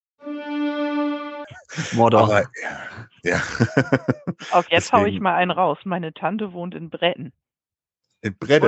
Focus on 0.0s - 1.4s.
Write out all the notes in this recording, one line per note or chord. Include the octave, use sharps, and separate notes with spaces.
D4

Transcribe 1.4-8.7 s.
Mordor. Aber, ja. Auch jetzt Deswegen, hau ich mal einen raus. Meine Tante wohnt in Bretten. In Bretten?